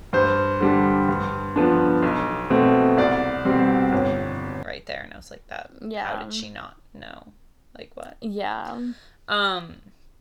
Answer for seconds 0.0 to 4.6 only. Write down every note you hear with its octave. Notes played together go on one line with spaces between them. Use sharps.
G2 C5
D3 G3 D4
G2
F3 B3 D4
B1
B2 A3 C4
C2 D5
B2 G3 C4
G1